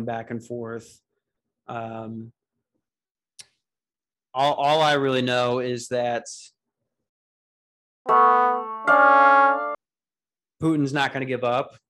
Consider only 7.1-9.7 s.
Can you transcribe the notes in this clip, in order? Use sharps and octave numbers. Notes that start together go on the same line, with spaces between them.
A3 B3
C#4 D4 F5